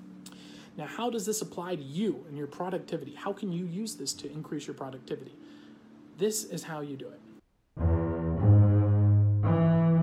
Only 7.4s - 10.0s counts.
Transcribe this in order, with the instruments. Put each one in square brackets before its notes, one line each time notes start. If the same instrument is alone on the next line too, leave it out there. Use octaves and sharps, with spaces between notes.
[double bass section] E2
G#2
E3